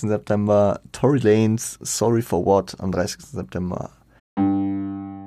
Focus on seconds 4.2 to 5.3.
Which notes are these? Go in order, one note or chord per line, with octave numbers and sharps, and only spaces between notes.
G2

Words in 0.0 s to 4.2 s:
September, Tory Lanes Sorry for What am 30. September